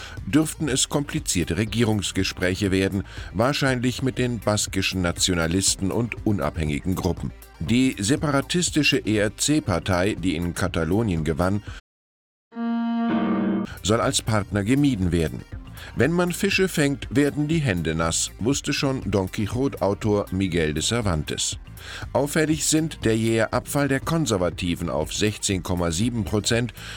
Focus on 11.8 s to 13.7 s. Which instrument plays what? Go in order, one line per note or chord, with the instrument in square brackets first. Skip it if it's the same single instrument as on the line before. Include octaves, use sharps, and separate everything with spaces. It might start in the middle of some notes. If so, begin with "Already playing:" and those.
[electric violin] A#3
[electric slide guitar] A2 G3 D#4